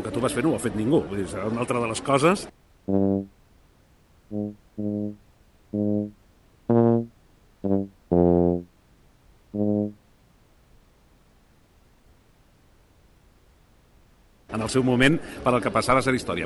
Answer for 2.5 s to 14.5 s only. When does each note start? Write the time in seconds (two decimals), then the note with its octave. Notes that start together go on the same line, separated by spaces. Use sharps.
2.88 G2
4.32 G#2
4.78 G#2
5.74 G#2
6.69 A#2
7.64 G2
8.11 F2
9.55 G#2